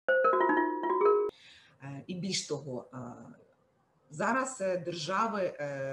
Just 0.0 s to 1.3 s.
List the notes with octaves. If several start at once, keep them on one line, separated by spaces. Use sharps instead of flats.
C5
A#4
F#4
F4
D#4
F4
F4
F#4
G#4
A#4